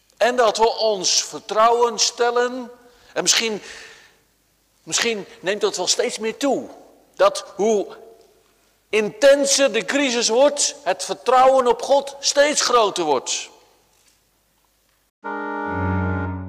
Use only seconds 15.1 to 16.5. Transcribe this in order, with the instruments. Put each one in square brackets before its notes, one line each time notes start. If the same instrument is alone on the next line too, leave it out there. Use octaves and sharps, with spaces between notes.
[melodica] G#3 D4 A#4
[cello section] F#2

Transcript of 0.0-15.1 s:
En dat we ons vertrouwen stellen. En misschien, misschien neemt dat wel steeds meer toe. Dat hoe intenser de crisis wordt, het vertrouwen op God steeds groter wordt.